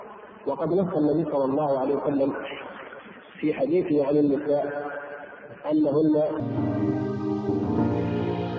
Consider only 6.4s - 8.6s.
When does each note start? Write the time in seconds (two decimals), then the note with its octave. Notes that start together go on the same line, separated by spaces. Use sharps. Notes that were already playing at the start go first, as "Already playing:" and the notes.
Already playing: A#2 C#3 G#3 D#4 G4
6.57 G2 A#2
6.87 G#2 C3
7.47 G2 A#2 F3 A#3 F4 G#4
7.63 F2 G#2
7.78 G2 A#2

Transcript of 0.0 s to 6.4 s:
وقد نص النبي صلى الله عليه وسلم في حديثه عن النساء أنهن